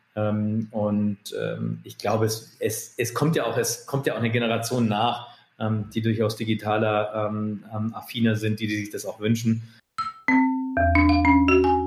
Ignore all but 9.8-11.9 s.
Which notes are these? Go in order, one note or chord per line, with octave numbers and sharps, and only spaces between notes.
E6
C4
E2
D4
F5
C#4
F#4
G#5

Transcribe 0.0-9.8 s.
Ähm, und ähm, ich glaube, es, es, es kommt ja auch, es kommt ja auch eine Generation nach, ähm, die durchaus digitaler ähm, affiner sind, die, die sich das auch wünschen.